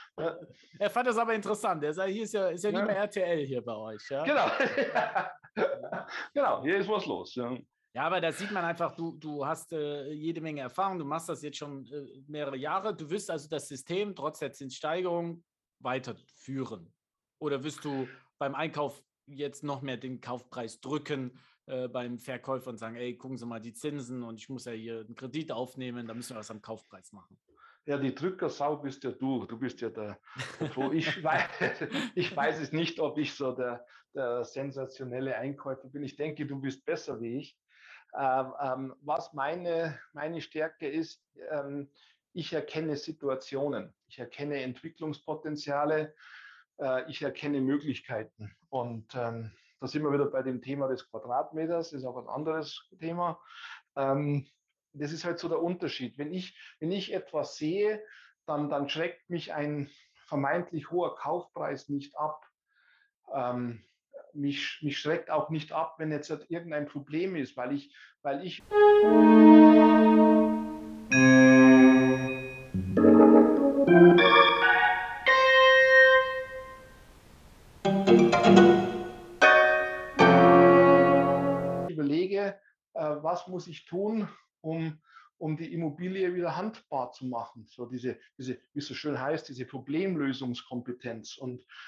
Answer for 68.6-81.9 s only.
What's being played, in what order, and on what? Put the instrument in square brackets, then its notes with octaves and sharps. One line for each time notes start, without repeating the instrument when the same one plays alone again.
[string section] G#4
A3 D#4
[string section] C3 [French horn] C4 [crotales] G#6 D#7
[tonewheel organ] F#2
A#3 C#4 D#4 G#4 A4
C#4
F3 E4 F4 G5
A#4 C#5 D6 G#6 A6
F#5 G#5 A#5
[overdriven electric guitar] C5 [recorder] A#6
[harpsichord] G3
A#2 D3 G3
D6
D5 D#5 F5 A5 C6 D6
A#1 G2 A3 G#4 F5
F4 F#4 A4 B4 D#5 F#5
[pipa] F#4 C#5 D#5 [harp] G6 A6 A#6
[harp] F1 F2 D6 [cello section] C#4 [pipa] G4 A4 G5